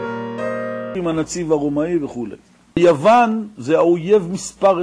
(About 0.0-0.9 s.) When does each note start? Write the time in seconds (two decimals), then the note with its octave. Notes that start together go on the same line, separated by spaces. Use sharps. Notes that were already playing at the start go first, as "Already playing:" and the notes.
Already playing: A#2 G3 A#4 C#5
0.38 C5 D#5